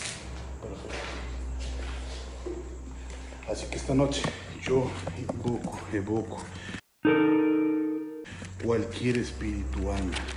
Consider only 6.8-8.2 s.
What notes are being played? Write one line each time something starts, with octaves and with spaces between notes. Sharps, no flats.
D#4 A4 A#4